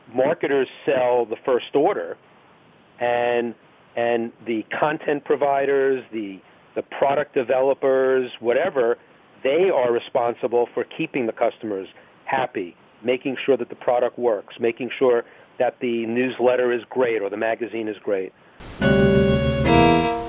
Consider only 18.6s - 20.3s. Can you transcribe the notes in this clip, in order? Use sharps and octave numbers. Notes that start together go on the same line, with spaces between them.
D2 C3 G3 C#5 F#6
E2 A#3 E4